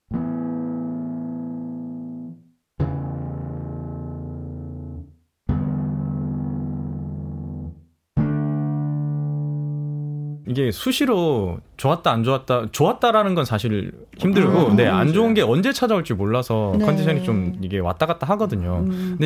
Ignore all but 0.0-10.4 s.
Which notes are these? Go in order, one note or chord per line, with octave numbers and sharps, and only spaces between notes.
A2 E3 B3
E2 C#3 E3
E2 D3 G3 B3
D3 A3 D4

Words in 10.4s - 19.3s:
이게 수시로 좋았다 안 좋았다 좋았다라는 건 사실 힘들고 음. 네, 안 좋은 게 언제 찾아올지 몰라서 네. 컨디션이 좀 이게 왔다 갔다 하거든요. 음. 근데